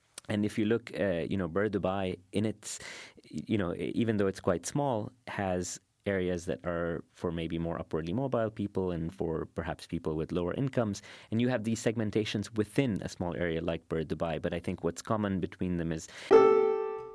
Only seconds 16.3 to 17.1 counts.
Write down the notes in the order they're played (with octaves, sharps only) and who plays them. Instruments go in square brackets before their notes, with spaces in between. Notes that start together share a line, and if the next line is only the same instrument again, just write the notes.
[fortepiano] G4 A4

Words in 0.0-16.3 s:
and if you look, uh, you know, Bur Dubai in its, you know, even though it's quite small, has areas that are for maybe more upwardly mobile people and for perhaps people with lower incomes. And you have these segmentations within a small area like Bur Dubai. But I think what's common between them is